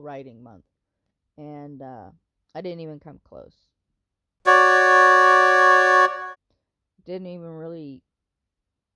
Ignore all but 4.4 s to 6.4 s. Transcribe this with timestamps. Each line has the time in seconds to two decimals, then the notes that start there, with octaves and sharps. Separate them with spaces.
4.46 F#4 C#5 D5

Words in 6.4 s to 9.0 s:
Didn't even really